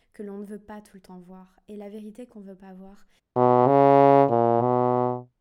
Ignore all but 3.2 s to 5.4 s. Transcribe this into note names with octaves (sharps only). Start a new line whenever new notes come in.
B2
C#3
A#2
B2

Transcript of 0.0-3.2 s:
que l'on ne veut pas tout le temps voir. Et la vérité qu'on ne veut pas voir,